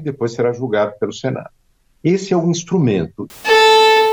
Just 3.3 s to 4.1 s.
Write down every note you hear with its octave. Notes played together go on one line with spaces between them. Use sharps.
A4